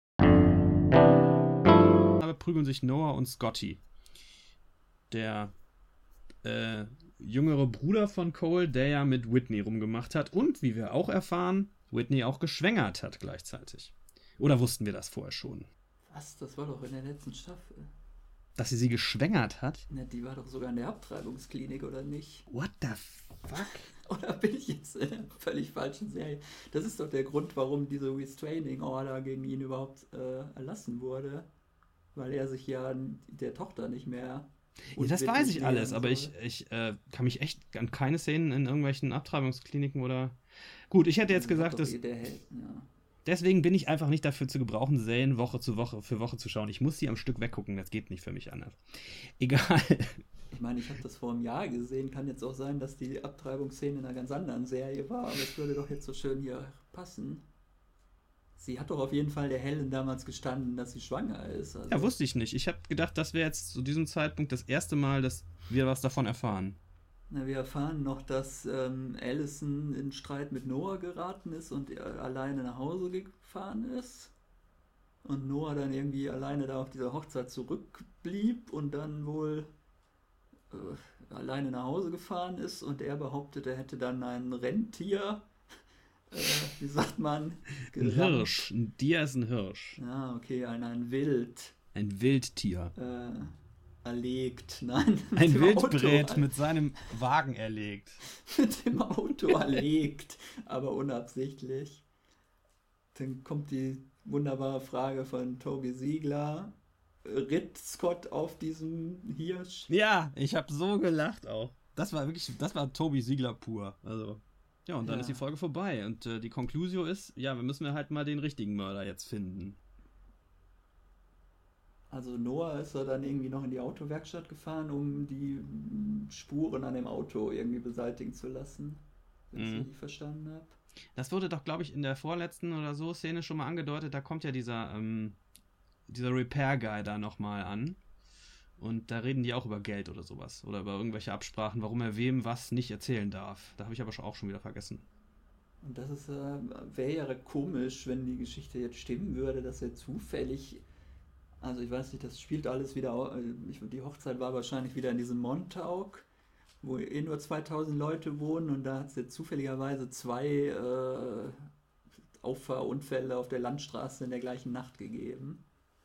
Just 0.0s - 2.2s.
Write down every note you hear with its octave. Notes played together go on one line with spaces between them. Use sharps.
G1 F2 D3
C3 E3 B3 D4
G2 F3 A3 E4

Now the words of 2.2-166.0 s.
habe, prügeln sich Noah und Scotty der äh, jüngere Bruder von Cole, der ja mit Whitney rumgemacht hat und, wie wir auch erfahren, Whitney auch geschwängert hat gleichzeitig. Oder wussten wir das vorher schon? Was? Das war doch in der letzten Staffel. Dass sie sie geschwängert hat? Na, die war doch sogar in der Abtreibungsklinik, oder nicht? What the fuck? oder bin ich jetzt in einer völlig falschen Serie? Das ist doch der Grund, warum diese Restraining Order gegen ihn überhaupt äh, erlassen wurde. Weil er sich ja der Tochter nicht mehr ja, das weiß ich alles, aber ich, ich äh, kann mich echt an keine Szenen in irgendwelchen Abtreibungskliniken oder. Gut, ich hätte jetzt gesagt, dass. Deswegen bin ich einfach nicht dafür zu gebrauchen, Serien Woche zu Woche für Woche zu schauen. Ich muss sie am Stück weggucken, das geht nicht für mich anders. Egal. Ich meine, ich habe das vor einem Jahr gesehen. Kann jetzt auch sein, dass die Abtreibungsszene in einer ganz anderen Serie war, aber es würde doch jetzt so schön hier passen. Sie hat doch auf jeden Fall der Helen damals gestanden, dass sie schwanger ist. Also ja, wusste ich nicht. Ich habe gedacht, das wäre jetzt zu diesem Zeitpunkt das erste Mal, dass wir was davon erfahren. Na, wir erfahren noch, dass ähm, Allison in Streit mit Noah geraten ist und alleine nach Hause gefahren ist. Und Noah dann irgendwie alleine da auf dieser Hochzeit zurückblieb und dann wohl äh, alleine nach Hause gefahren ist und er behauptet, er hätte dann ein Rentier äh, wie sagt man? Ein Hirsch. Ein Dia ist ein Hirsch. Ja, okay, ein, ein Wild. Ein Wildtier. Äh, erlegt, nein. Ein Wildbrät mit seinem Wagen erlegt. mit dem Auto erlegt, aber unabsichtlich. Dann kommt die wunderbare Frage von Toby Siegler. Ritt Scott auf diesem Hirsch? Ja, ich habe so gelacht auch. Das war wirklich, das war Toby Siegler pur. Also ja, und dann ja. ist die Folge vorbei. Und äh, die Conclusio ist, ja, wir müssen halt mal den richtigen Mörder jetzt finden. Also Noah ist er dann irgendwie noch in die Autowerkstatt gefahren, um die Spuren an dem Auto irgendwie beseitigen zu lassen. Wenn ich es mhm. richtig verstanden habe. Das wurde doch, glaube ich, in der vorletzten oder so Szene schon mal angedeutet. Da kommt ja dieser, ähm, dieser Repair-Guy da nochmal an. Und da reden die auch über Geld oder sowas. Oder über irgendwelche Absprachen, warum er wem was nicht erzählen darf. Da habe ich aber auch schon wieder vergessen. Und das ist, äh, wäre ja komisch, wenn die Geschichte jetzt stimmen würde, dass er zufällig, also ich weiß nicht, das spielt alles wieder, äh, die Hochzeit war wahrscheinlich wieder in diesem Montauk, wo eh nur 2000 Leute wohnen und da hat es jetzt zufälligerweise zwei äh, Auffahrunfälle auf der Landstraße in der gleichen Nacht gegeben.